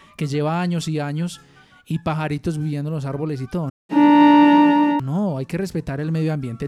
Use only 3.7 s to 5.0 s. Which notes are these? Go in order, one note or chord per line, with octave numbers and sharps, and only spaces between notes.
D4 A#5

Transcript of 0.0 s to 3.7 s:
que lleva años y años y pajaritos viviendo en los árboles y todo.